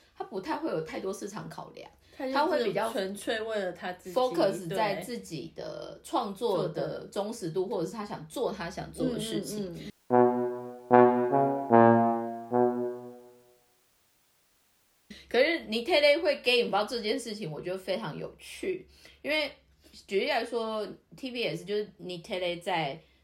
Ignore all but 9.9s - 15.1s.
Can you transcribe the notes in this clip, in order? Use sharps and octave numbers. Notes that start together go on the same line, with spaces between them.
B2
B2
C#3
A#2
B2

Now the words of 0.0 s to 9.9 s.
他不太会有太多市场考量，他会比较纯粹为了他自己 focus 在自己的创作的忠实度，或者是他想做他想做的事情。